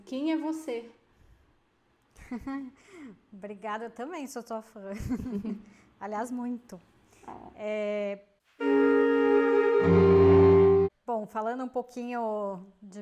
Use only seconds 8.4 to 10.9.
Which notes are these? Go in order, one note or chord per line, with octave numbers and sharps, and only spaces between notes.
C#4 G#4 A#4
F#2 F3 G4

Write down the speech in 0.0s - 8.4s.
Quem é você? Obrigada, eu também sou tua fã. Aliás, muito. É,